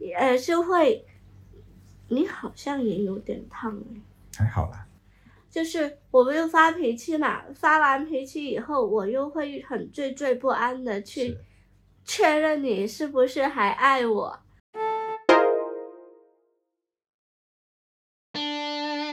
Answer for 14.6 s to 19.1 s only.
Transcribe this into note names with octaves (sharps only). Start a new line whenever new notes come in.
A4
E4 F4 G#4 A#4 C5 D#5
D4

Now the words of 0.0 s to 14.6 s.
呃就会，你好像也有点烫哎。还好啦。就是我们又发脾气嘛，发完脾气以后，我又会很惴惴不安的去确认你是不是还爱我，